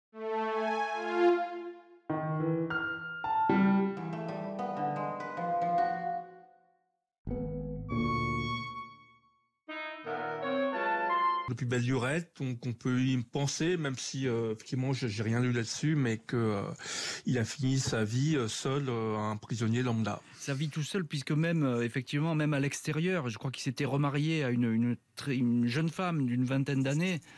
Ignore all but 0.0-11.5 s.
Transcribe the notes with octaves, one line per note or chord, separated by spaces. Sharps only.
A3
G#5
F4
D#3
E3
F6
A5
G3
E2
A3
G3
B3
D3
G#3
B4
F3
F3
F#4
G#1 B3
D2 A#2 C#6
D#4 E4
A#2 D#3 B3 A#4 E5 F#5
C4 C#5
F#3 G#3 F4 B4 A5
C6